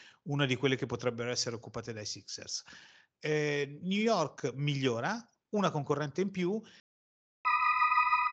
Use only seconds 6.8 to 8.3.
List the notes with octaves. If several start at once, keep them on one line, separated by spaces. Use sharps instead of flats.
B5 D#6